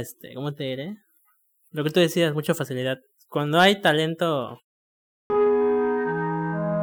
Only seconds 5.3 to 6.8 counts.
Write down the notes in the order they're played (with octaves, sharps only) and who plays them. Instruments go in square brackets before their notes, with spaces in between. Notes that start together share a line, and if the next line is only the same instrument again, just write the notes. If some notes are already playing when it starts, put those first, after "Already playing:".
Already playing: [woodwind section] B3 [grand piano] G#4
[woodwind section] D#4
E3
G#3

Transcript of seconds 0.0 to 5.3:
este, ¿cómo te diré? Lo que tú decías, mucha facilidad. Cuando hay talento,